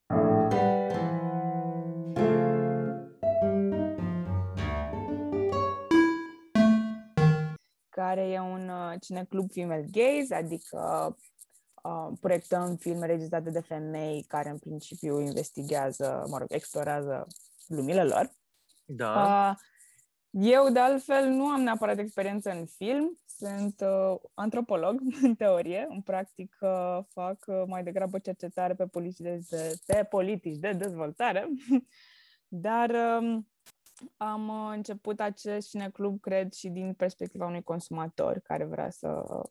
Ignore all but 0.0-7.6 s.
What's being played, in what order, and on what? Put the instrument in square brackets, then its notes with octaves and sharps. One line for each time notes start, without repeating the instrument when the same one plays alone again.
[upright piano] A#1 A2
[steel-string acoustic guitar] G3 [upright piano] B4 F#5
[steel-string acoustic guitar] E3 F3
[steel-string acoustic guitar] C#3 F3 A3 [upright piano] F4
[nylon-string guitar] E5
G3
D#4
F3
F#2
D2
A4
D4
G4
C#5
[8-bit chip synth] E4
A3
D#3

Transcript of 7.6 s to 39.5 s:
care e un uh, cineclub female gaze, adică uh, proiectăm filme registrate de femei care în principiu investigează, mă rog, explorează lumile lor. Da. Eu, de altfel, nu am neapărat experiență în film, sunt uh, antropolog, în teorie, în practic uh, fac uh, mai degrabă cercetare pe politici de, pe politici de dezvoltare, dar uh, am uh, început acest cineclub, cred, și din perspectiva unui consumator care vrea să